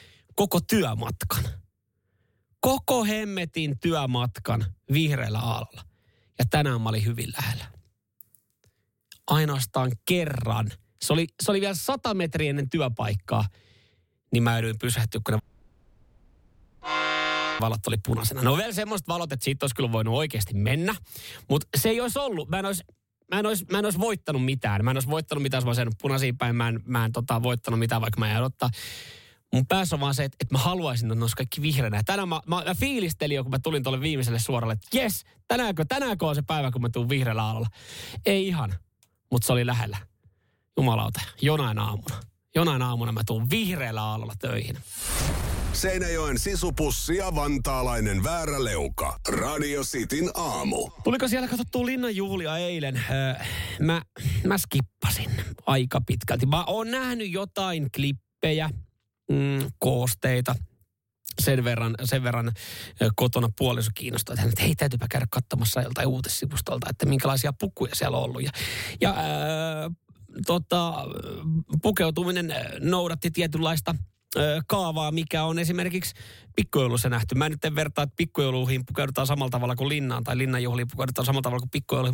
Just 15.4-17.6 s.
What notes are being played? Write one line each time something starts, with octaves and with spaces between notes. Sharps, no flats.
D#3 F#4 C5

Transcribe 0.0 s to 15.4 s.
koko työmatkan. Koko hemmetin työmatkan vihreällä aallolla. Ja tänään mä olin hyvin lähellä. Ainoastaan kerran– se oli, se oli vielä sata metriä ennen työpaikkaa, niin mä joudun pysähtyä, kun ne